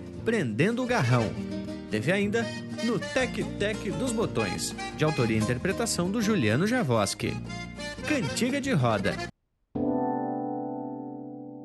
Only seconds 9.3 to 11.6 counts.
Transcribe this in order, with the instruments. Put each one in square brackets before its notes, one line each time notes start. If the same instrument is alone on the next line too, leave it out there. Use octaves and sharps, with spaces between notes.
[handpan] C3 A3 B3 C4 D4